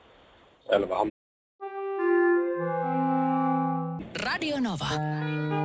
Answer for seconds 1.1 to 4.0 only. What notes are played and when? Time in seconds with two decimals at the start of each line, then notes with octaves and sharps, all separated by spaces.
1.62 G4
1.98 F4
2.36 C5
2.56 E3
2.83 C4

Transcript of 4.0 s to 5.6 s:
Radio Nova.